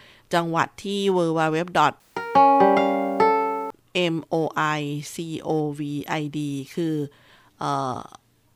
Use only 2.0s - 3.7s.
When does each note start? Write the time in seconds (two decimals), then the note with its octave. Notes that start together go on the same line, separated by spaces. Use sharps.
2.16 A#4
2.35 C#4
2.60 G3
2.77 F5
3.20 A4